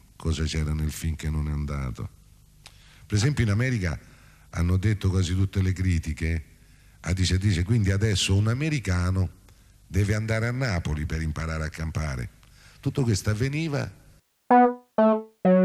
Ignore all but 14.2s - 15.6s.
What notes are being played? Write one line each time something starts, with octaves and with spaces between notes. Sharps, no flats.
B3
A3
F#3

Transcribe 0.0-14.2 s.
cosa c'era nel film che non è andato. Per esempio in America hanno detto quasi tutte le critiche, a dice, dice quindi adesso un americano deve andare a Napoli per imparare a campare. Tutto questo avveniva